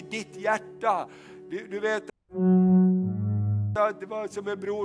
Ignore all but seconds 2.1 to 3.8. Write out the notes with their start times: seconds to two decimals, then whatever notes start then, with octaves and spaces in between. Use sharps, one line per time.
2.32 F#3
3.00 G#2